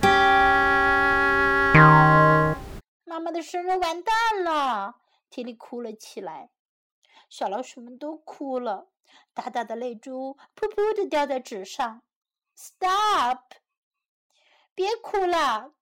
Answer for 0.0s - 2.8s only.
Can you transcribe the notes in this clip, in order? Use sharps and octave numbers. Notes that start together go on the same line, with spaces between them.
C#4 G4
D#3 C6